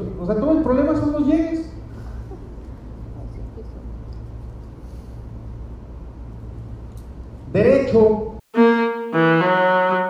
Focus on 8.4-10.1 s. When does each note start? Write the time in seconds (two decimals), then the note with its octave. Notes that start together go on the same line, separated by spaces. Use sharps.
8.55 A#3
9.13 E3
9.41 F#3